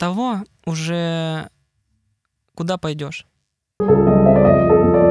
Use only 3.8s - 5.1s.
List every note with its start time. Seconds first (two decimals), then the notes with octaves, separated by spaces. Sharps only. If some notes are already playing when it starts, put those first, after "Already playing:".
Already playing: G3 G#4
3.88 C#2 A4
4.07 G3 D#5
4.25 C4 E5
4.35 D5
4.45 F2 D#5
4.63 F2
4.70 A4
4.82 F2
4.94 D5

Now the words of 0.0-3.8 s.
того уже, куда пойдешь.